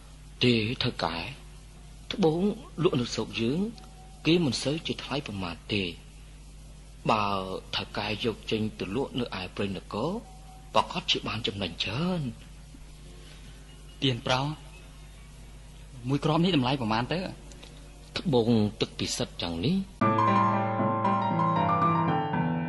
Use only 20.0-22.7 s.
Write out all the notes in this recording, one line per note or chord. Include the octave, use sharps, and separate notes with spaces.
A2 D6
C6
G3
C6
G3
A2
G3 C6
A#5
E3
C6
G2 A#5
D6
E3 D6
A#5
D3 G5
E2